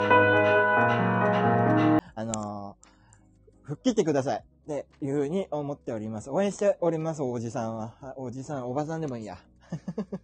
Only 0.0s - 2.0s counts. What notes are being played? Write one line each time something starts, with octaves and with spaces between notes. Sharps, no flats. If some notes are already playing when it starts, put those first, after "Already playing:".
Already playing: G#2 B4
G#2 B4
G#3
G#3
A#2
F#3
G#3 D#5
A#2
D#3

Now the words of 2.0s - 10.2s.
あのー、吹っ切ってください。っていうふうに思っております。応援しております、おじさんは。おじさん、おばさんでもいいや。